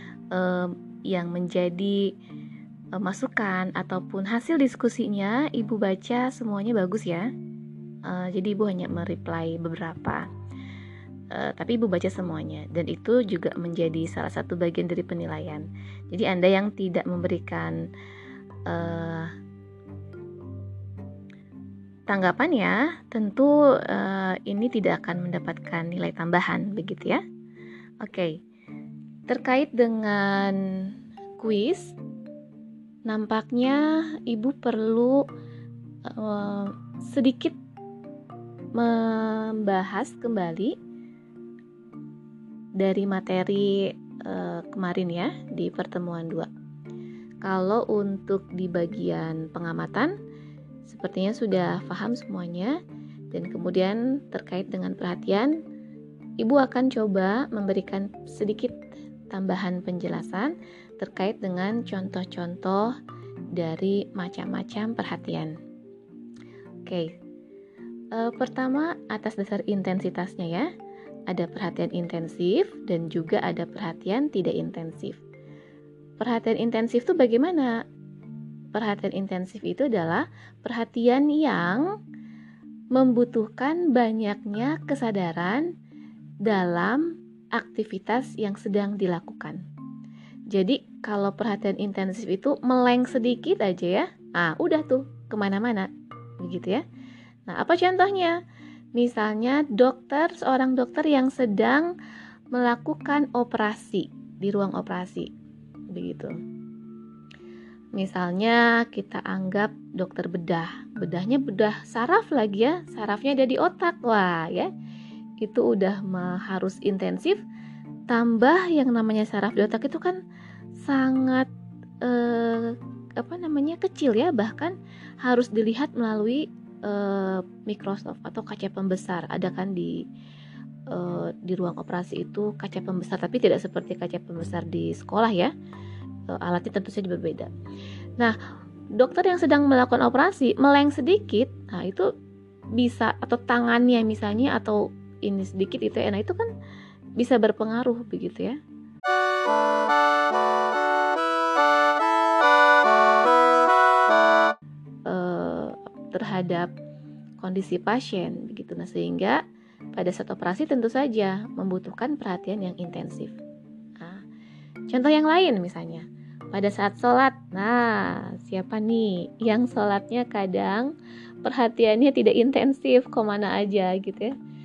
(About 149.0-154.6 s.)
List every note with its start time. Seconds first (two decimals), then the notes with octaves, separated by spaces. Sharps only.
149.04 F#4 D5 F#5
149.45 A3 D4 B4
149.88 D4 A4 D5 F#5
150.30 A3 F#4 B4 D5
150.72 D4 F#4 A4 F#5
151.15 E4 B4 E5
151.55 D4 A4 D5 F#5
151.99 E4 A4 E5
152.40 D4 B4 D5 F#5
152.83 A3 F#4 D5
153.24 B3 E4 B4 E5
153.67 F#4 B4 E5
154.08 A3 E4 D5 F#5